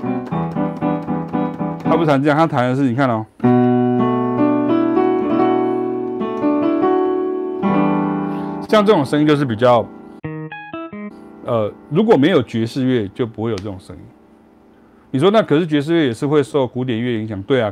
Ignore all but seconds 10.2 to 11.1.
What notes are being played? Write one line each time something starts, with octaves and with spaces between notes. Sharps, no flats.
D#3
G#5
E4
G#3